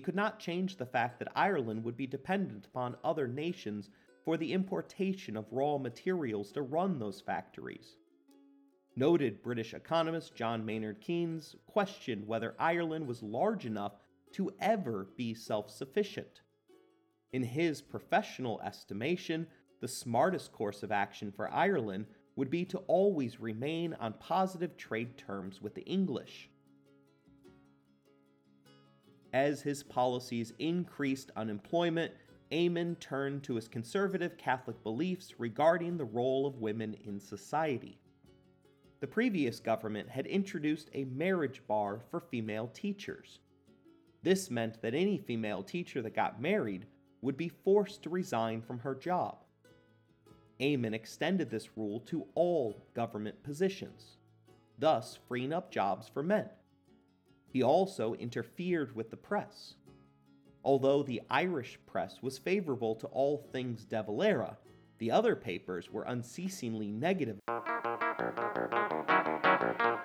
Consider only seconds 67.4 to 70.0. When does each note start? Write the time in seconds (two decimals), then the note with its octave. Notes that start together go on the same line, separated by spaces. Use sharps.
67.48 A#2
67.66 A#3 E4
67.85 A#2
68.01 A#3 E4
68.19 A#1
68.37 A#2 G#3
68.56 A#1
68.72 A#2 G#3
68.91 D#2
69.08 D#3 F#3 C#4 E4
69.26 D#2
69.44 D#3 F#3 C#4 E4
69.61 A#1
69.80 A#2 A#3